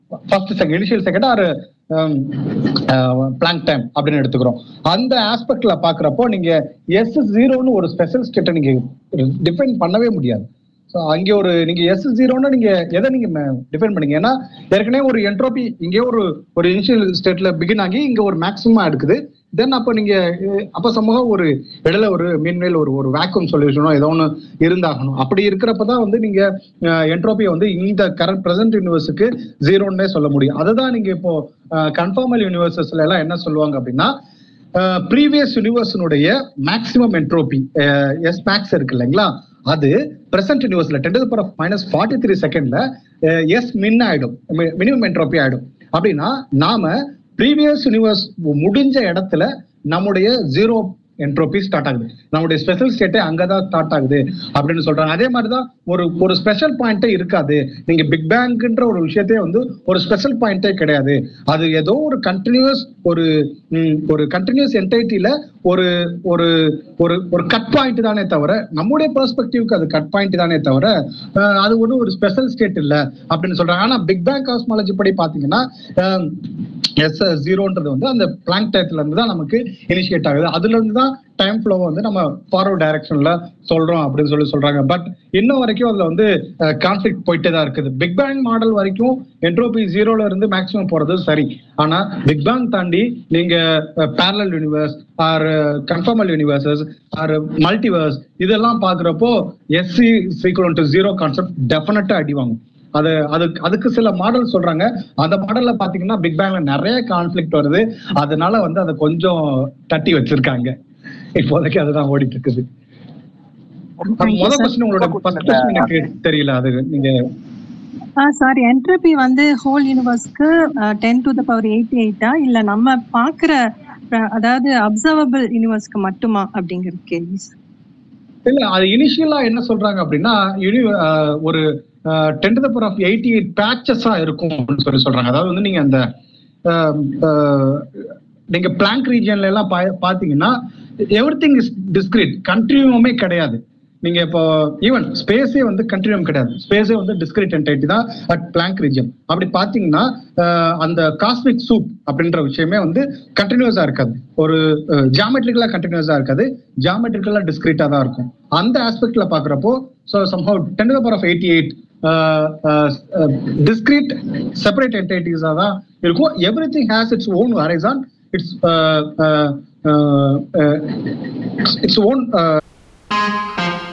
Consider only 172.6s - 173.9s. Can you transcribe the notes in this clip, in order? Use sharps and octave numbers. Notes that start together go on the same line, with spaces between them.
G#3
F3